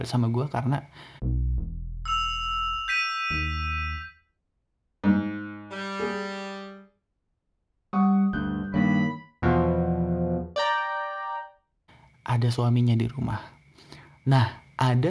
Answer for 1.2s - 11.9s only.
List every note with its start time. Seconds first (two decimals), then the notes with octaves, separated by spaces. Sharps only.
1.22 B1
1.58 E1
2.05 E6 F7
2.88 G6 B6 D#7
3.31 D#2
5.04 G#2
5.71 G3
5.99 G#4
7.93 G3 F#5 C#6 D#6
8.33 D2 G2 F#6 G6
8.74 G2 D#3 A#3 C#5 B5
9.42 E2 B2 F3
10.56 D5 G5 A#5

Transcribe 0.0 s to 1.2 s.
sama gue karena